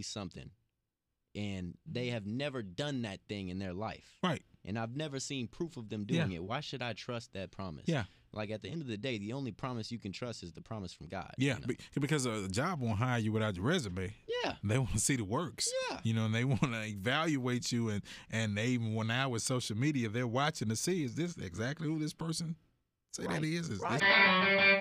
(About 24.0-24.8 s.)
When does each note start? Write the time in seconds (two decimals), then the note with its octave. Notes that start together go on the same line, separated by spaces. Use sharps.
24.01 G3
24.10 A3
24.17 G3
24.25 F#3
24.42 G3
24.58 G3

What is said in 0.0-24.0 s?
something, and mm-hmm. they have never done that thing in their life, Right. and I've never seen proof of them doing Yeah. it, why should I trust that promise? Yeah. Like at the end of the day, the only promise you can trust is the promise from God. Yeah. you know? Because a job won't hire you without your resume. yeah. They want to see the works. Yeah. You know, and they want to evaluate you, and and they even when now with social media, they're watching to see is this exactly who this person say Right, that he is? Is right.